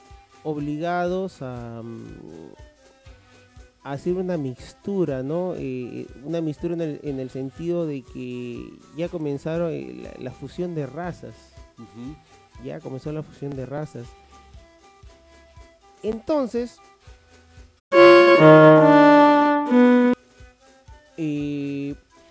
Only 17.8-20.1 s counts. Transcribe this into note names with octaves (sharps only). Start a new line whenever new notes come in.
F4 C#5
D#3
D4
B3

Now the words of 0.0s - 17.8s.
obligados a, mm, hacer una mixtura, ¿no? Eh, una mixtura en el, en el sentido de que ya comenzaron eh, la, fusión de razas. Ya comenzó la fusión de razas. Entonces,